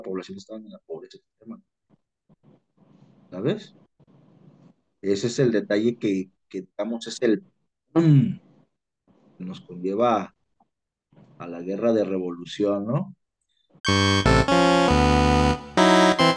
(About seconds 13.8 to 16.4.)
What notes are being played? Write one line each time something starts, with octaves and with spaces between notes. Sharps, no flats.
G2 C#6 G6
A1 C3 A4
F3 C#4
D2 B3
F#3 D#4 E4
E3 C4 C6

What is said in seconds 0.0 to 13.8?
la población estaba en la pobreza extrema, ¿sabes? Ese es el detalle que, que digamos, es el ¡pum! Nos conlleva a la guerra de revolución, ¿no?